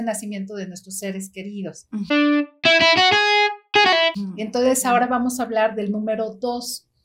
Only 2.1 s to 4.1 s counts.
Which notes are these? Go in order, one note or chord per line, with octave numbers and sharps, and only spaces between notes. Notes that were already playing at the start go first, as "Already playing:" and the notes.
Already playing: D4
E4
E4
F#4
G#4
G#4
F#4
E4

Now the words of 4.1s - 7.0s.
Entonces, ahora vamos a hablar del número 2.